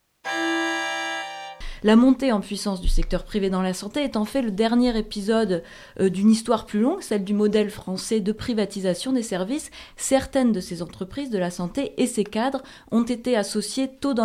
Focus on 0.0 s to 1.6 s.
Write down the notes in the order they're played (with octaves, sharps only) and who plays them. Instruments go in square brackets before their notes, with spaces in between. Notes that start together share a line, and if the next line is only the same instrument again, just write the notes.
[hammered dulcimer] E3 C5 [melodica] E4 B5 [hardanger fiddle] D5 A#5 [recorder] G5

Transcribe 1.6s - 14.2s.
La montée en puissance du secteur privé dans la santé est en fait le dernier épisode euh, d'une histoire plus longue, celle du modèle français de privatisation des services. Certaines de ces entreprises de la santé et ces cadres ont été associés tôt dans